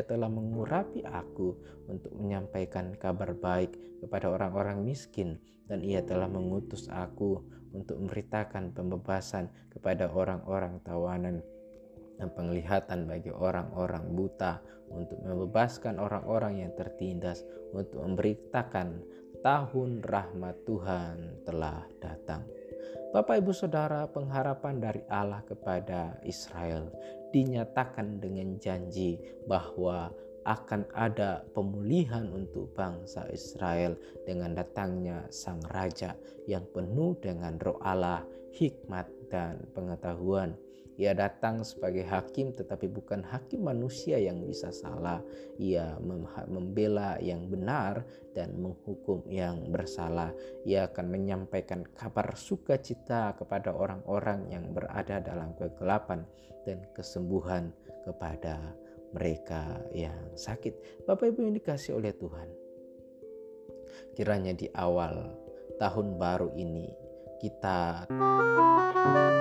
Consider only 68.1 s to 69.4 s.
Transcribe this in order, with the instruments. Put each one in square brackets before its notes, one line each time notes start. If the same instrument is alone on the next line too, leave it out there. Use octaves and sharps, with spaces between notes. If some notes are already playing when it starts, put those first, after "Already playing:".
Already playing: [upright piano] C3
[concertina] G4
A#4
E4
F#4
F#4
[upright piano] C#3
[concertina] D5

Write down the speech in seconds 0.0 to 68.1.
telah mengurapi aku untuk menyampaikan kabar baik kepada orang-orang miskin, dan Ia telah mengutus aku untuk memberitakan pembebasan kepada orang-orang tawanan dan penglihatan bagi orang-orang buta, untuk membebaskan orang-orang yang tertindas, untuk memberitakan tahun rahmat Tuhan telah datang. Bapak, ibu, saudara, pengharapan dari Allah kepada Israel dinyatakan dengan janji bahwa akan ada pemulihan untuk bangsa Israel dengan datangnya Sang Raja yang penuh dengan roh Allah, hikmat, dan pengetahuan. Ia datang sebagai hakim tetapi bukan hakim manusia yang bisa salah. Ia membela yang benar dan menghukum yang bersalah. Ia akan menyampaikan kabar sukacita kepada orang-orang yang berada dalam kegelapan dan kesembuhan kepada mereka yang sakit. Bapak Ibu yang dikasih oleh Tuhan. Kiranya di awal tahun baru ini kita